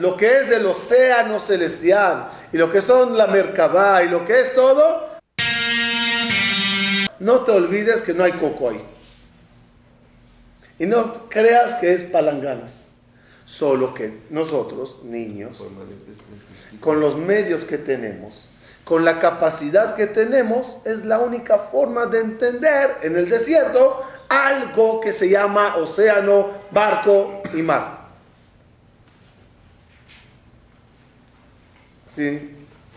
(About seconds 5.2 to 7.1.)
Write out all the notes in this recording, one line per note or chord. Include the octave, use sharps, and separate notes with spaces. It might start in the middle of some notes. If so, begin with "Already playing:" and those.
A#3
G3